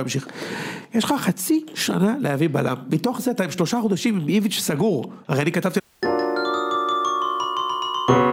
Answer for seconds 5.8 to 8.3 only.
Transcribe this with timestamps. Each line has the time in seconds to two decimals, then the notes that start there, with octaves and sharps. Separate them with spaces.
6.03 F#3 A#3 D4 F4 A6
6.19 A6
6.36 F6
6.45 D6
6.54 D#6
6.71 D6
6.89 D6
7.05 C#6
7.22 C6
7.40 B5
7.57 C6
7.70 B5
7.82 B5
7.94 C6
8.08 C#3 F#3 B3 C#6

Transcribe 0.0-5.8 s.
ימשיך. יש לך חצי שנה להביא בלם, מתוך זה אתה עם שלושה חודשים עם איביץ' סגור, הרי אני כתבתי